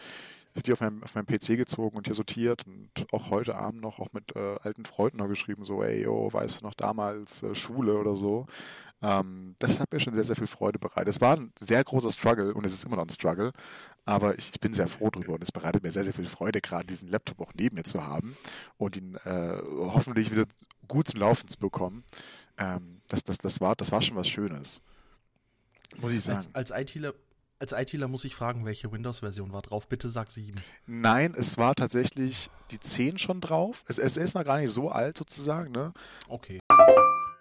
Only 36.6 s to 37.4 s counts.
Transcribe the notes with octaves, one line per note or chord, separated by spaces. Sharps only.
D6
E5
C5
D6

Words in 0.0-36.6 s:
Ich habe die auf meinem, auf meinem PC gezogen und hier sortiert und auch heute Abend noch auch mit äh, alten Freunden noch geschrieben, so, ey, yo, weißt du noch damals äh, Schule oder so. Ähm, das hat mir schon sehr, sehr viel Freude bereitet. Es war ein sehr großer Struggle und es ist immer noch ein Struggle, aber ich, ich bin sehr froh drüber und es bereitet mir sehr, sehr viel Freude, gerade diesen Laptop auch neben mir zu haben und ihn äh, hoffentlich wieder gut zum Laufen zu bekommen. Ähm, das, das, das, war, das war schon was Schönes. Muss ich sagen. Als, als ITler als ITler muss ich fragen, welche Windows-Version war drauf? Bitte sag 7. Nein, es war tatsächlich die 10 schon drauf. Es, es ist noch gar nicht so alt sozusagen, ne? Okay.